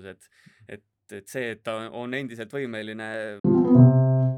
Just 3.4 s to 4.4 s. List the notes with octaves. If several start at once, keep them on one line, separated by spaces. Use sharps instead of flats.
F3
C4
B3
C3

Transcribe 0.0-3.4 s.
et et et see, et ta on endiselt võimeline